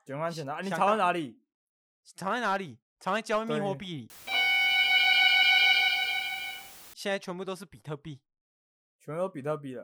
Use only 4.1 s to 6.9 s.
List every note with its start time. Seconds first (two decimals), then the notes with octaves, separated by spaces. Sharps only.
4.28 F#5 G5